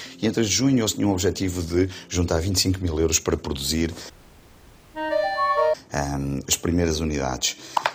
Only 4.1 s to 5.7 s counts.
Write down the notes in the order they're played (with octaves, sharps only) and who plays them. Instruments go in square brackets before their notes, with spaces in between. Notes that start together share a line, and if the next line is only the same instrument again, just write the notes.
[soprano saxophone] D#4
[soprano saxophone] D5 [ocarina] D#5
[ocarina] G5
C#6
[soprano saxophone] A#4 [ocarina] D#5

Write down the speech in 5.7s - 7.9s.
um, as primeiras unidades.